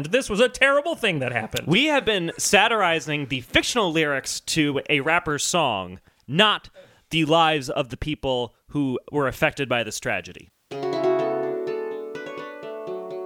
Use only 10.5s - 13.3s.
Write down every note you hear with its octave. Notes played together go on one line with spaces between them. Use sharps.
C#3 G#4
F#4
G#3 E4
F#4
B3 A4
D4
G#3 A4
D4
D4 B4
C#5
D4 B4
A3
F#3
F#3